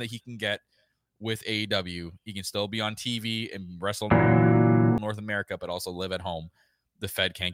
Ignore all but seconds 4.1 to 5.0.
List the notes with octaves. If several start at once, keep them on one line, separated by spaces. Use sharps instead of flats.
A#2 D3 E3 F#3